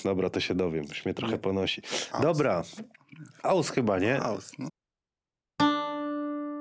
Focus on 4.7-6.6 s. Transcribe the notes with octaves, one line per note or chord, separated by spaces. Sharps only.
D4